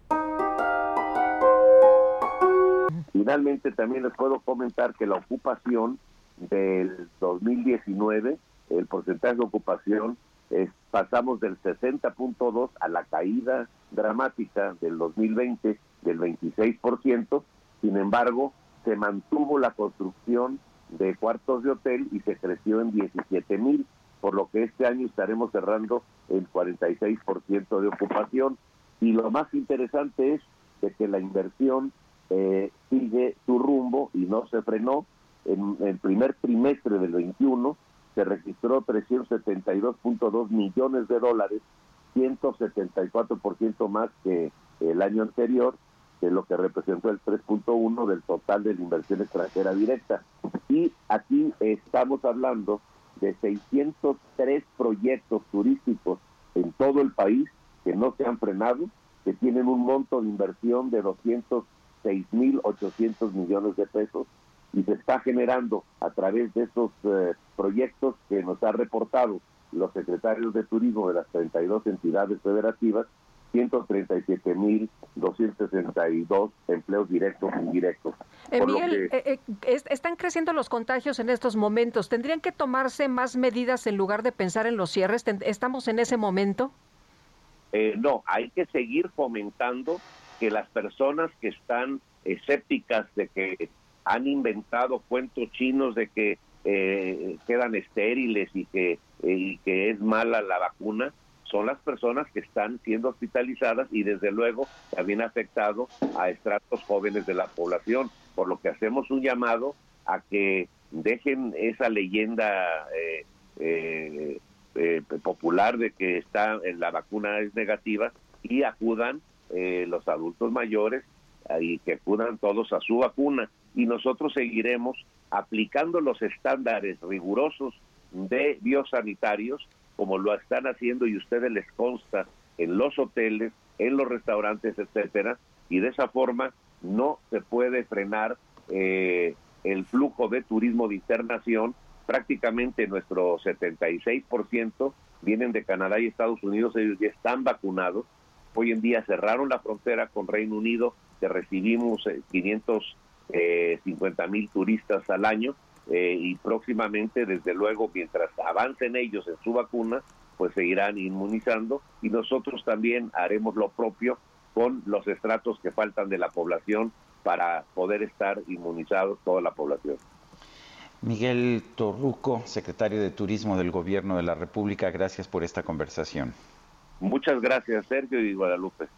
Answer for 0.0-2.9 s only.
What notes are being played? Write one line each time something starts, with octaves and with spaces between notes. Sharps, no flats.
D#4
G4
F5
B5
F#5
C5
G#5
C#6
F#4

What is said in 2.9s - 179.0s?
Finalmente también les puedo comentar que la ocupación del 2019, el porcentaje de ocupación, es, pasamos del 60.2 a la caída dramática del 2020 del 26%, sin embargo, se mantuvo la construcción de cuartos de hotel y se creció en 17 mil, por lo que este año estaremos cerrando el 46% de ocupación. Y lo más interesante es de que la inversión eh, sigue su rumbo y no se frenó. En el primer trimestre del 21 se registró 372.2 millones de dólares, 174% más que el año anterior, que lo que representó el 3.1 del total de la inversión extranjera directa. Y aquí estamos hablando de 603 proyectos turísticos en todo el país que no se han frenado, que tienen un monto de inversión de 206.800 millones de pesos y se está generando a través de esos eh, proyectos que nos ha reportado los secretarios de turismo de las 32 entidades federativas 137.262 empleos directos e indirectos. Eh, Miguel, eh, eh, están creciendo los contagios en estos momentos. ¿Tendrían que tomarse más medidas en lugar de pensar en los cierres? ¿Estamos en ese momento? no, hay que seguir fomentando que las personas que están escépticas de que han inventado cuentos chinos de que quedan estériles y que, y que es mala la vacuna, son las personas que están siendo hospitalizadas y desde luego también afectado a estratos jóvenes de la población, por lo que hacemos un llamado a que dejen esa leyenda eh, eh, eh, popular de que está en la vacuna es negativa y acudan los adultos mayores y que acudan todos a su vacuna. Y nosotros seguiremos aplicando los estándares rigurosos de biosanitarios como lo están haciendo y ustedes les consta en los hoteles, en los restaurantes, etcétera, y de esa forma no se puede frenar eh, el flujo de turismo de internación. Prácticamente nuestro 76% vienen de Canadá y Estados Unidos, ellos ya están vacunados. Hoy en día cerraron la frontera con Reino Unido, que recibimos 550 eh, mil turistas al año eh, y próximamente, desde luego, mientras avancen ellos en su vacuna, pues seguirán inmunizando y nosotros también haremos lo propio con los estratos que faltan de la población para poder estar inmunizados toda la población. Miguel Torruco, secretario de Turismo del Gobierno de la República, gracias por esta conversación. Muchas gracias, Sergio y Guadalupe.